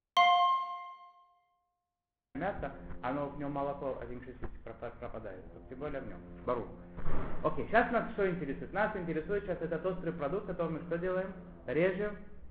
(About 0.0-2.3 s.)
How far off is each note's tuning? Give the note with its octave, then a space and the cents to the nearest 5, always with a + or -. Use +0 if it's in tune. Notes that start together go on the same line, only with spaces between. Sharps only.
F5 +20 C6 +30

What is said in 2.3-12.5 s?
мясо, оно в нем молоко 1,60 пропадает. Тем более в нем. Бару. Окей, сейчас нас что интересует? Нас интересует сейчас этот острый продукт, который мы что делаем? Режем